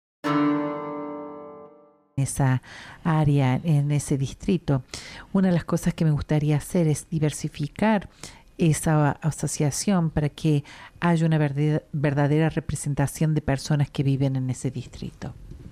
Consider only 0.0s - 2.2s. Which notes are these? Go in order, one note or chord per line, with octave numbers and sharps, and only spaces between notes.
E2 G2 D3 D#3 D4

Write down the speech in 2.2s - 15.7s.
esa área, en ese distrito. Una de las cosas que me gustaría hacer es diversificar esa asociación para que haya una verdadera representación de personas que viven en ese distrito.